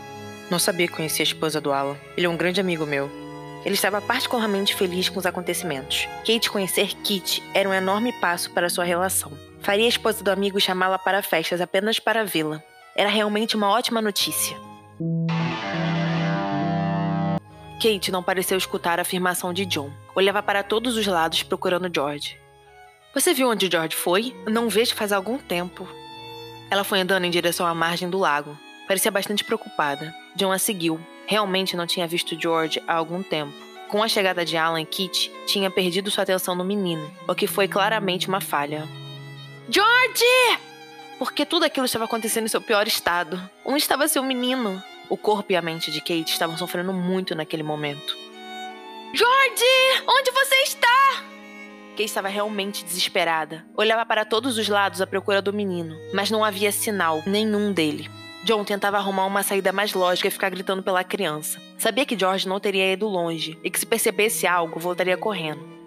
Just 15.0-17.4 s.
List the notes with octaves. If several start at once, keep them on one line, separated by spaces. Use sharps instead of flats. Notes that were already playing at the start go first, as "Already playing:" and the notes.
Already playing: E3
A2
B2
A2
G2
F#2 E3
G2
G2
F#2
A2
G2
D3
E3